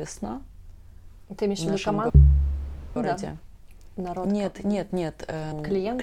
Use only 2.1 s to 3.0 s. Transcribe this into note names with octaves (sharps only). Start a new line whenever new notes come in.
C#2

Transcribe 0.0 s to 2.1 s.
весна. Ты имеешь в виду команда?